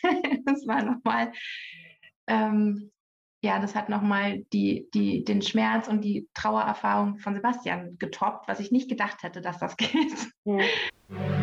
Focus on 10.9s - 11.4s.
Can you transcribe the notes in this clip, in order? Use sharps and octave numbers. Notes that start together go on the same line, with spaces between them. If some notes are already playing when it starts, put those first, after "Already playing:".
G2 D3 F#3